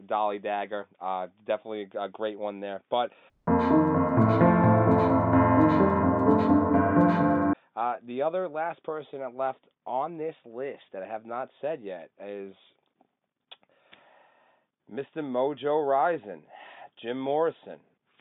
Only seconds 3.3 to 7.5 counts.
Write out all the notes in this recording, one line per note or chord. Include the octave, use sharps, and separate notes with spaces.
F2 A#3
D#3
F2
A2
F3
A2
F2 A3
F2
F2
D#3
G3
F2
G2 A3
G2
G2
F3
D3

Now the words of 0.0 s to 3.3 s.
Dolly Dagger. Uh, definitely a great one there. But